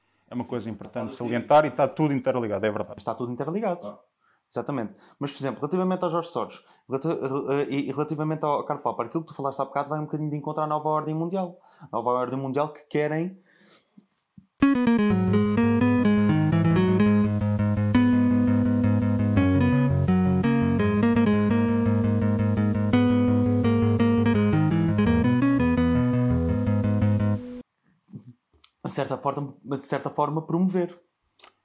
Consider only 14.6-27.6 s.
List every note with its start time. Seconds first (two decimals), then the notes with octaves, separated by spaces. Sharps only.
14.62 C#4
14.75 B3
14.87 A#3
14.99 G#3
15.10 G#2 F#3
15.28 G#2
15.33 G#3
15.46 G#2
15.57 A#3
15.63 G#2
15.81 G#2 B3
15.99 G#2
16.05 G#3
16.17 G#2
16.29 D#3
16.34 G#2
16.52 G#2 E3
16.65 E3
16.70 G#2
16.76 F#3
16.88 G#2
17.00 G#3
17.06 G#2
17.24 G#2
17.41 G#2
17.59 G#2
17.77 G#2
17.95 G#2 B3
18.13 G#2
18.30 G#2
18.47 G#2
18.65 G#2
18.84 G#2
19.02 G#2
19.19 G#2
19.36 F#2 C#4
19.55 C#3
19.61 B3
19.72 C#3
19.90 F#2
20.08 F#2 F#3
20.26 C#3
20.43 C#3 A#3
20.62 F#2
20.79 G#2 G#3
20.97 G#2
21.03 A#3
21.15 G#2 A#3
21.26 G#3
21.33 G#2
21.50 G#2 A#3
21.68 G#2
21.86 G#2
22.04 G#2
22.22 G#2
22.39 G#2
22.57 G#2
22.75 G#2
22.93 G#2 B3
23.10 G#2
23.28 G#2
23.46 G#2
23.64 G#2 A#3
23.82 G#2
23.99 G#2 A#3
24.18 G#2
24.26 A#3
24.34 G#2 G#3
24.53 G#2 D#3
24.70 G#2 E3
24.88 G#2
24.98 G#3
25.06 E2 A#3
25.24 B2 B3
25.42 B2 C#4
25.59 E2 B3
25.77 E2 B3
25.95 B2
26.13 B2
26.30 E2
26.49 G#2
26.67 G#2
26.84 G#2
27.02 G#2
27.20 G#2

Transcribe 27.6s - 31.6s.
de certa forma, de certa forma promover.